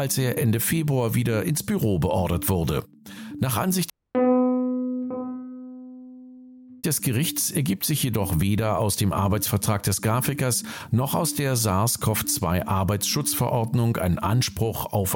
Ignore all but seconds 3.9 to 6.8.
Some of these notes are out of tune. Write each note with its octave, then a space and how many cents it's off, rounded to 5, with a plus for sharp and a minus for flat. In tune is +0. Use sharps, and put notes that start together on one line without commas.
B3 +35
B3 +45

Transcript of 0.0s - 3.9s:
als er Ende Februar wieder ins Büro beordert wurde. Nach Ansicht